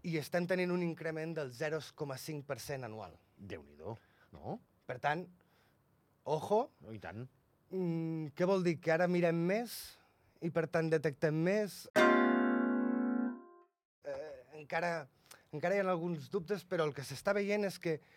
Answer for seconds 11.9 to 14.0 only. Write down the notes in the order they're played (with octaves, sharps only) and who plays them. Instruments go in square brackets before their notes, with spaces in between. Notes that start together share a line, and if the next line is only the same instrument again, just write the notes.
[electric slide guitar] A3 B3 C#4 [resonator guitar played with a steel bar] F4 G4 D#5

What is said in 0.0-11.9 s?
I estem tenint un increment del 0,5% anual. Déu-n'hi-do. No? Per tant, ojo, No, I tant. mm, què vol dir? Que ara mirem més i per tant detectem més?